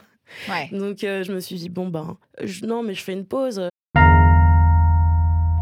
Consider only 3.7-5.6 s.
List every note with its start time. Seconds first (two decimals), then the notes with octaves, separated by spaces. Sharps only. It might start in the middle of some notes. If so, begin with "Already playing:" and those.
3.95 G1 E2 F5 A#5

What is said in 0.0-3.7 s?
Ouais. Donc euh, je me suis dit bon ben je- non mais je fais une pause,